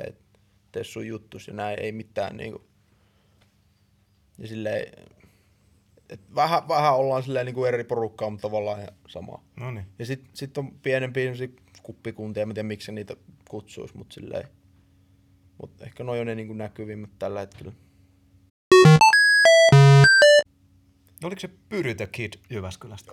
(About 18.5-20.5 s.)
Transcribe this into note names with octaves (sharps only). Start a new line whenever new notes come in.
F#4
D#3
A5
G#6
E5
C#3
G6
D5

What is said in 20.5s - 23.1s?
Oliko se Pyry the Kid Jyväskylästä?